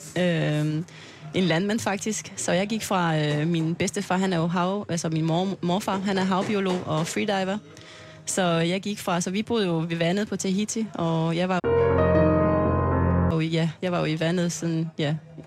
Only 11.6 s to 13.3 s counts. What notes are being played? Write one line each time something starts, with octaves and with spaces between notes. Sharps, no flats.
F1 A#4
C#5
F2
D#5
D#3 D#5
G#3
F1
F2